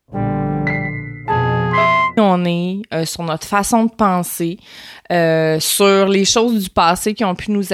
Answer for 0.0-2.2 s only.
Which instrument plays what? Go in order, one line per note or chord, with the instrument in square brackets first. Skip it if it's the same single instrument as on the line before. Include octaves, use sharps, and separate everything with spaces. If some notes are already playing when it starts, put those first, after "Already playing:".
[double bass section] A#1 B2 D3 [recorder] G3
[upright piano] B6 C7
[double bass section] F2 B2 [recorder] G#4 [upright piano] A5
[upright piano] E5 B6 [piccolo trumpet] C6